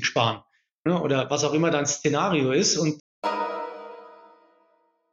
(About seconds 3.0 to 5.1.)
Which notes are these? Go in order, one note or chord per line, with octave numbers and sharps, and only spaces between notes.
E4 A#4 B4 D#5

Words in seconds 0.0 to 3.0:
sparen. Ne? Oder was auch immer dein Szenario ist. Und